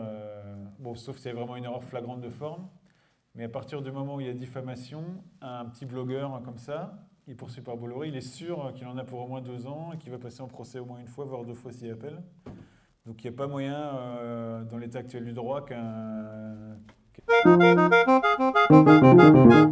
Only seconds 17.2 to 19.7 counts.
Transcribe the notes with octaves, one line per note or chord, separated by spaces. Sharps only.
A#4 F5
F3 D#4
A#4 F5
D#4
A#4 F5
C4
G#4 F5
C4
G#4 F5
D#3 C4
D#3 G#4 F5
C3 C4
F3
D#3 G#4 F5
C3 C4
A#2
D#3 G#4 F5 G#5